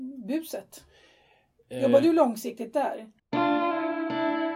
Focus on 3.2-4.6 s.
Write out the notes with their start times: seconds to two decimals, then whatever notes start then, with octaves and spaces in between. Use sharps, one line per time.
3.33 D4 F4
3.71 E4
4.10 D4 E4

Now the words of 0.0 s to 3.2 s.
buset. Eh, Jobbar du långsiktigt där?